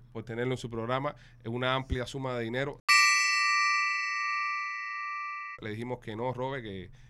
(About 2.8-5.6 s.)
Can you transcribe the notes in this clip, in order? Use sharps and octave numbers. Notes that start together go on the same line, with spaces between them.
D6 A#6 B6 C#7 D7 E7